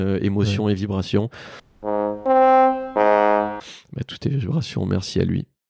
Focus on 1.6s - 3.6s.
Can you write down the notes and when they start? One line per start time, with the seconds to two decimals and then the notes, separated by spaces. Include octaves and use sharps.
1.84 G#2
2.26 C4
2.96 G#2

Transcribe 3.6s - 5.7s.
Bah, tout est vibration, merci à lui.